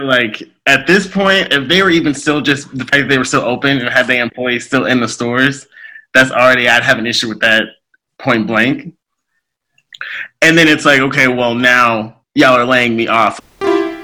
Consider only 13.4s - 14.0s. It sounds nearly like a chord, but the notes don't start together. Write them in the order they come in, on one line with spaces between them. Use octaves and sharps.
G4 F4 E4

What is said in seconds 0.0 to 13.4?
like at this point, if they were even still just the fact they were still open and had the employees still in the stores, that's already I'd have an issue with that point blank. And then it's like, okay, well now y'all are laying me off